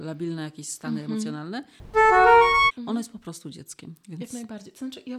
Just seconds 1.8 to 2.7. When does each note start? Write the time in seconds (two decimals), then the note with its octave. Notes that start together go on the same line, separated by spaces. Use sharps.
1.95 A4
2.11 F#4
2.25 A#4
2.41 C#6
2.53 C#6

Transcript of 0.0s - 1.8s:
labilne jakieś stany emocjonalne.